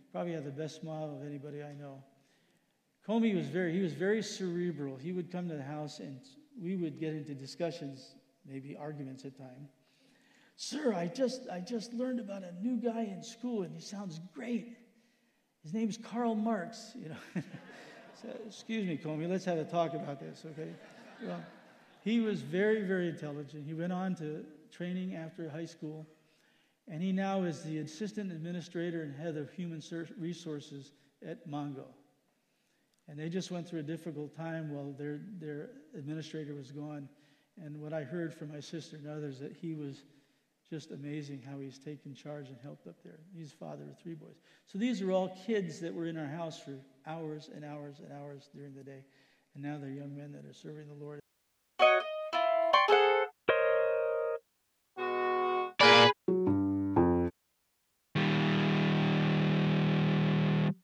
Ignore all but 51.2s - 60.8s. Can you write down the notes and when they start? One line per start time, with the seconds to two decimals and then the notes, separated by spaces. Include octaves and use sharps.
51.79 F#4 C#5 D#5
52.00 D#5
52.33 E4 F4
52.73 D5 G5 C6 C#6
52.88 G#4 A4 C5 F#5
53.49 A#4 C5 C#5 D#5 C6
54.98 B2 G#3 F#4
55.81 A#2 G#4 A#4 B4 D5
56.28 F#3
56.47 G2
56.96 F2
58.16 D#3 G3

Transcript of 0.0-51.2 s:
Probably had the best smile of anybody I know. Komi was very, he was very cerebral. He would come to the house and we would get into discussions, maybe arguments at times. Sir, I just, I just learned about a new guy in school and he sounds great. His name's Karl Marx, you know. so, excuse me, Komi, let's have a talk about this, okay? Well, he was very, very intelligent. He went on to training after high school, and he now is the assistant administrator and head of human resources at Mango. And they just went through a difficult time while their, their administrator was gone. And what I heard from my sister and others that he was just amazing how he's taken charge and helped up there. He's father of three boys. So these are all kids that were in our house for hours and hours and hours during the day. And now they're young men that are serving the Lord.